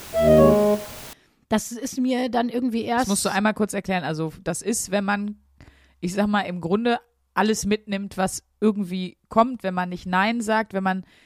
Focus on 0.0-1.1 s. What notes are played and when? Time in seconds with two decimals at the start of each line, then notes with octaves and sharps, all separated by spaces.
0.15 D#2 E5
0.26 D#5
0.37 G#3 C#5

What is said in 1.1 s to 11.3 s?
Das ist mir dann irgendwie erst. Das musst du einmal kurz erklären. Also, das ist, wenn man, ich sag mal, im Grunde alles mitnimmt, was irgendwie kommt, wenn man nicht Nein sagt, wenn man